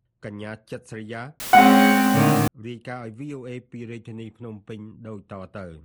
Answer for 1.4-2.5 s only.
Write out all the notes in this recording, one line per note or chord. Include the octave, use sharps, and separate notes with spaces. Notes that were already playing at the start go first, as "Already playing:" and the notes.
G#3 C4 C#4 F#5
A2 D3 D#3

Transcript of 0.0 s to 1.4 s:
កញ្ញាចិត្តស្រីយ៉ា